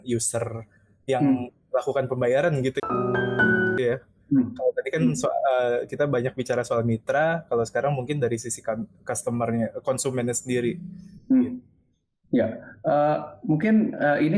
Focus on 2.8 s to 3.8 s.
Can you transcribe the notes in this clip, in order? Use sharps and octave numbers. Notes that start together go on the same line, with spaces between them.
E6
B2 G3 D#6
G6
A2 F#3 F#6